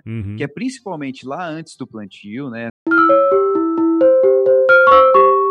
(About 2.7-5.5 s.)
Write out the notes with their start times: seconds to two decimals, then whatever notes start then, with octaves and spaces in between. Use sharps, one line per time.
2.87 E4 F6
2.98 E6
3.09 C#5
3.32 G4
3.55 E4
3.78 E4
4.01 C5
4.24 G4
4.46 C5
4.69 C5 F6
4.87 C#6
4.91 C5 E6
5.14 G4 C#6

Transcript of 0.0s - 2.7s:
Uhum. Que é principalmente lá antes do plantio, né?